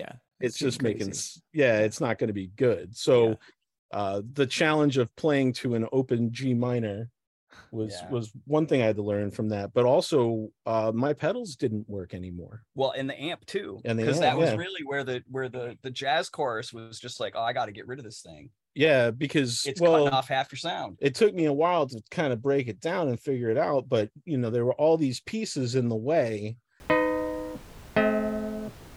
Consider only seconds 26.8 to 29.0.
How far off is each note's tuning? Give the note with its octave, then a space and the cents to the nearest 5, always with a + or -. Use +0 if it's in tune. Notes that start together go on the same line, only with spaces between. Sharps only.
D#4 -5 B4 +35 D#5 +0
A3 -35 C4 +10 D#5 +40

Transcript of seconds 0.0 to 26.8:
Yeah. it's seemed just making crazy. yeah it's not going to be good so Yeah. uh the challenge of playing to an open g minor was Yeah. was one thing i had to learn from that but also uh my pedals didn't work anymore Well, and the amp too, And because that was yeah. really where the where the the jazz chorus was just like, oh, I got to get rid of this thing. yeah because It's well cutting off half your sound. it took me a while to kind of break it down and figure it out but you know there were all these pieces in the way